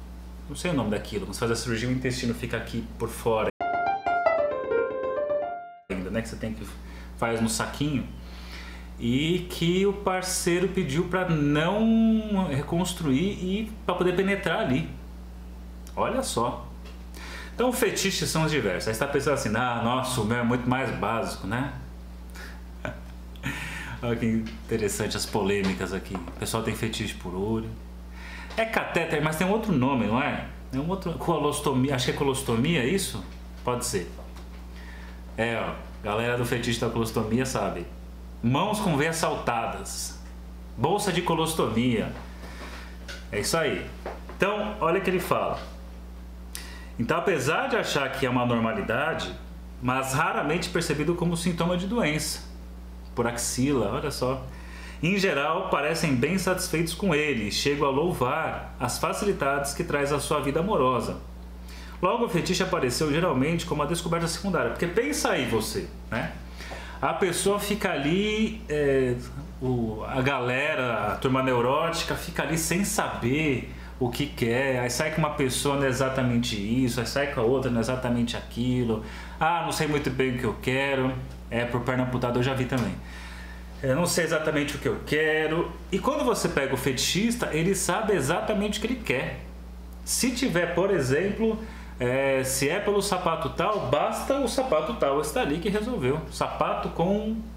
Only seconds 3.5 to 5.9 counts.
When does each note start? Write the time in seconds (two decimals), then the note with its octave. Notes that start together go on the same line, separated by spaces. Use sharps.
3.61 F5
3.73 F5
3.86 G5
4.06 F5
4.26 E5
4.38 D5
4.51 C5
4.64 C5
4.71 A#4
4.77 C5
4.90 C5
5.03 C5
5.16 D5
5.30 D5
5.42 F5